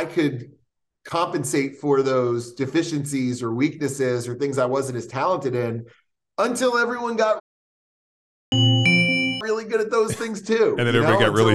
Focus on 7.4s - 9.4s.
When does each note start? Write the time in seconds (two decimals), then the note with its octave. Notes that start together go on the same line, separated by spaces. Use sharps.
8.52 A#2 C4 F#7
8.86 F3 D7
9.09 C4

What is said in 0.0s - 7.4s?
could compensate for those deficiencies or weaknesses or things I wasn't as talented in until everyone got